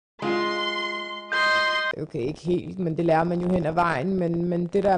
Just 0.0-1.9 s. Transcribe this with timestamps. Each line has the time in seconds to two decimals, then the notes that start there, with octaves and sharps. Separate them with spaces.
0.22 G#3 F4 C6
1.32 D#5 C6 G6